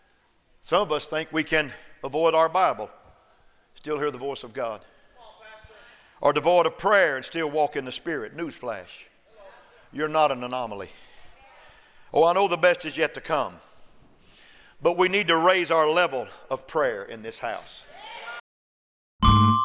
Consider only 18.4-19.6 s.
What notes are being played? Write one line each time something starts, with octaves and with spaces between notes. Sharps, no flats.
G#2 A3 C6 D6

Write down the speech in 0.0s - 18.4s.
Some of us think we can avoid our Bible, still hear the voice of God. Or devoid of prayer and still walk in the Spirit. Newsflash. You're not an anomaly. Oh, I know the best is yet to come. But we need to raise our level of prayer in this house.